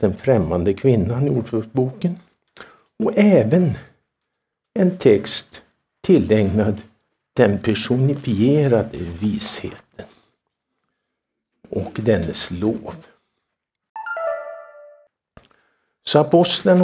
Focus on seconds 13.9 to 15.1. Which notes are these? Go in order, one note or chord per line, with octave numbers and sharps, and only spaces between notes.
A5
F6
E5
D5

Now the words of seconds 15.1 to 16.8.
Så apostlarna